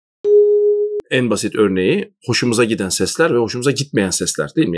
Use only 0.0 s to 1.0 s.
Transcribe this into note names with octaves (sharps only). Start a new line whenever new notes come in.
G#4